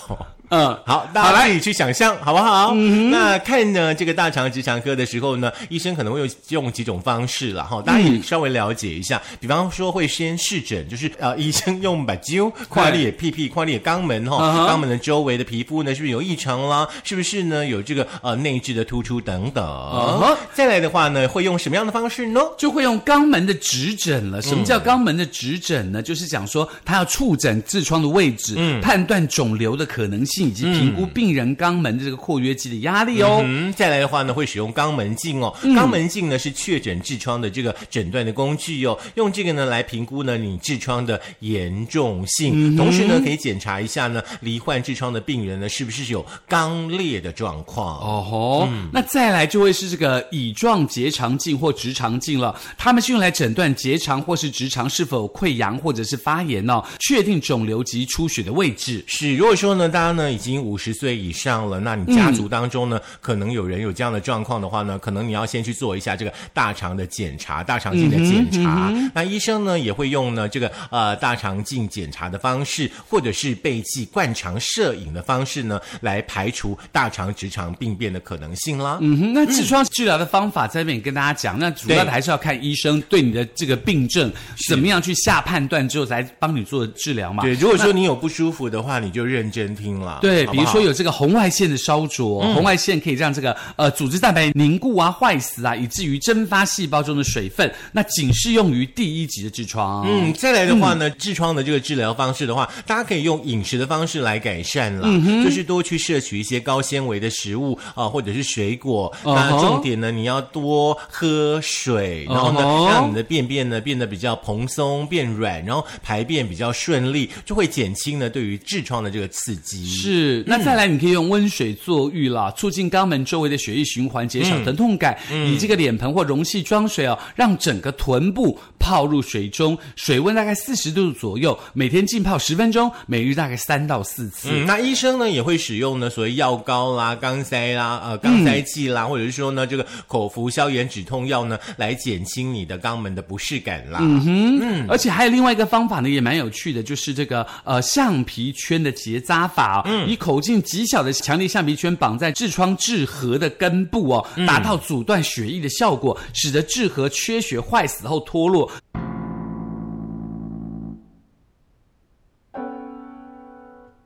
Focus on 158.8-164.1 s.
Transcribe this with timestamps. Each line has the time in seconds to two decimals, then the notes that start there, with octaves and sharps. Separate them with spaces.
158.94 A1 C3 F3
162.54 B3 C#4 A4 C#5 F#5 G5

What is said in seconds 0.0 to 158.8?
嗯，好，大家自己去想象，好不好？那看呢这个大肠直肠科的时候呢，医生可能会用用几种方式了哈，大家也稍微了解一下。比方说会先试诊，就是呃，医生用把灸跨裂屁屁、跨裂肛门哈，肛门的周围的皮肤呢是不是有异常啦？是不是呢有这个呃内痔的突出等等？哼再来的话呢，会用什么样的方式呢？就会用肛门的指诊了。什么叫肛门的指诊呢？就是讲说他要触诊痔疮的位置，判断肿瘤的可能性，以及评估病人肛门的这个括约肌的压力哦。嗯，再来的话呢，会使用肛门镜哦。肛门镜呢是确诊痔疮的这个诊断的工具哦，用这个呢来评估呢你痔疮的严重性，同时呢可以检查一下呢罹患痔疮的病人呢是不是有肛裂的状况。哦吼，那再来就会是这个乙状结肠镜或直肠镜了，他们是用来诊断结肠或是直肠是否有溃疡或者是发炎哦，确定肿瘤及出血的位置。是，如果说呢，大家呢已经五十岁以上了，那你家族当中呢，可能有人有这样的状况的话呢，可能你要先去做一下这个大肠的检查，大肠镜的检查。那医生呢也会用呢这个呃大肠镜检查的方式，或者是背剂灌肠摄影的方式呢，来排除大肠直肠病变的可能性啦。嗯哼，那痔疮治疗的方法在这边也跟大家讲，那主要的还是要看医生对你的这个病症怎么样去下判断之后，来帮你做治疗嘛。对，如果说你有不舒服的话，你就认真听了。对，好好比如说有这个红外线的烧灼，红外线可以让这个呃组织蛋白凝固啊、坏死啊，以至于蒸发细胞中的水分。那仅适用于第一级的痔疮。嗯，再来的话呢，痔疮的这个治疗方式的话，大家可以用饮食的方式来改善啦，嗯就是多去摄取一些高纤维的食物啊、或者是水果。那重点呢，你要多喝水，然后呢让你的便便呢变得比较蓬松、变软，然后排便比较顺利，就会减轻呢对于痔疮的这个刺激。是，那再来，你可以用温水坐浴啦，促进肛门周围的血液循环，减少疼痛感。以这个脸盆或容器装水哦，让整个臀部泡入水中，水温大概四十度左右，每天浸泡十分钟，每日大概三到四次。嗯，那医生呢也会使用呢所谓药膏啦、肛塞啦、呃肛塞剂啦，或者是说呢这个口服消炎止痛药呢，来减轻你的肛门的不适感啦。嗯，而且还有另外一个方法呢，也蛮有趣的，就是这个呃橡皮圈的结扎法、哦，以口径极小的强力橡皮圈绑在痔疮痔核的根部哦，达到阻断血液的效果，使得痔核缺血坏死后脱落。